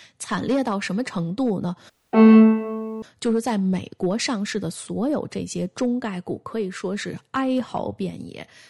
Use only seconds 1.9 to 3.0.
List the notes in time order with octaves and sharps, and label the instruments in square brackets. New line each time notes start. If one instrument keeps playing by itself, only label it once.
[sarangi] A3